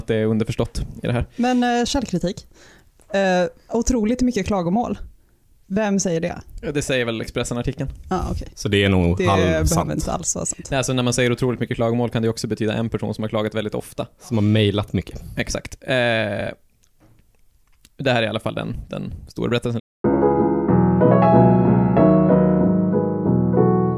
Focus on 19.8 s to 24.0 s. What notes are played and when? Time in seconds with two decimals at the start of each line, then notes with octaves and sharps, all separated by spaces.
20.04 C#2 C#3 E3 B4
20.13 C#5
20.22 G#4 B4
20.36 C#2 C#3 E3
20.68 E2 B2 F#3
21.01 E2 B2 F#3 B4 D#5
21.11 C#5 E5
21.22 E5 G#5
21.33 C#2 B2 F#3
21.65 C#2 B2 F#3
21.97 D#2 D#3 F#3 C#5 E5
22.29 D#2 D#3 F#3 B4 D#5
22.61 G#2 D#3 F#3
22.93 G#2 D#3 F#3 G#4 B4
23.25 E2 B2 F#3
23.53 B4
23.57 E2 B2 F#3 F#4 A4